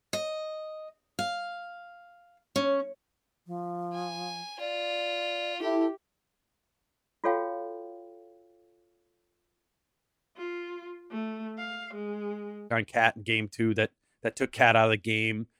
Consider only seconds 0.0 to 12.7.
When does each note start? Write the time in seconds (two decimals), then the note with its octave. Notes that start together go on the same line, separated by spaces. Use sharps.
0.13 D#5
1.19 F5
2.56 C#4
3.47 F3
3.94 G#5
4.60 F4 D5
5.61 E4 G4 A4
7.24 F4 F#4 A4 C#5 F5 G5
10.37 F4
11.11 A3
11.58 F5
11.94 G#3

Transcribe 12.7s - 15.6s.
on KAT in game two that that took KAT out of the game.